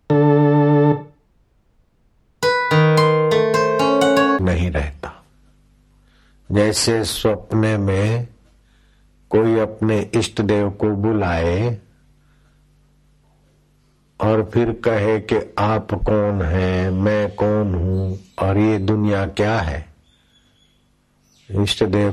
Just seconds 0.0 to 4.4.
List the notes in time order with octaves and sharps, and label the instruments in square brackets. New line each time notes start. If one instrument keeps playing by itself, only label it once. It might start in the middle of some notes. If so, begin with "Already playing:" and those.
[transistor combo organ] D3 A4
[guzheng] B4
D#3
C6
A3
C5
C#4
F#5
C#5